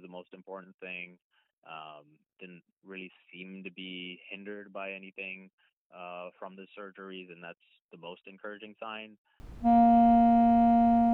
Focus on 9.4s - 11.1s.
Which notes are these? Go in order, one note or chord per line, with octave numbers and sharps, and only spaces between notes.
A#3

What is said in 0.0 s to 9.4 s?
the most important thing. Um, didn't really seem to be hindered by anything uh, from the surgeries, and that's the most encouraging sign.